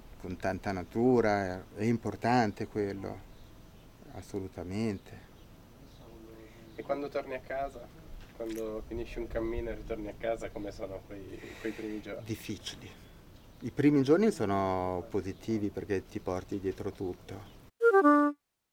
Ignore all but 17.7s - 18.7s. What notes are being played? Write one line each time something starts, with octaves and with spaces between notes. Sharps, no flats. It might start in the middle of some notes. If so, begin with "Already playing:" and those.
A#4
G4
D4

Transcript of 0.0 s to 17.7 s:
con tanta natura, è importante quello, assolutamente. E quando torni a casa, quando finisci un cammino e ritorni a casa, come sono quei, quei primi giorni? Difficili. I primi giorni sono positivi perché ti porti dietro tutto,